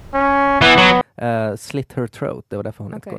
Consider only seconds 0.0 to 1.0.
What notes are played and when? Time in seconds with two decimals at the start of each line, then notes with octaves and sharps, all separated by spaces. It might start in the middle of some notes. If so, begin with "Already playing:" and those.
0.14 C#4
0.61 E3 B3
0.78 F#3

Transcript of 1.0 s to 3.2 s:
eh, slit her throat. Det var därför hon inte Okej.